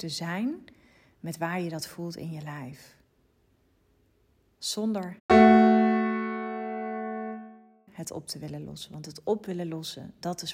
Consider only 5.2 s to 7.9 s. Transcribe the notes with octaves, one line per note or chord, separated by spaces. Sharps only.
A3 F#4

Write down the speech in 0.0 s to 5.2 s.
te zijn met waar je dat voelt in je lijf. Zonder